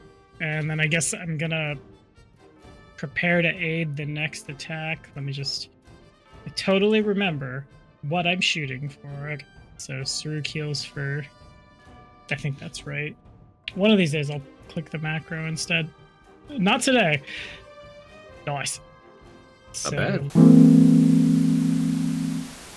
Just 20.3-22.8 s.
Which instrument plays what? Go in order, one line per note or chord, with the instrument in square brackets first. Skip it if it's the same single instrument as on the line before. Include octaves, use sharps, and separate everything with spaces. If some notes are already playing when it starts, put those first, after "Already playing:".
[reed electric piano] E3 G#3 A#3 C4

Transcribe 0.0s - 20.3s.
And then I guess I'm gonna prepare to aid the next attack. Let me just I totally remember what I'm shooting for. Okay. So Saruk heals for. I think that's right. One of these days, I'll click the macro instead. Not today. Nice. So bad.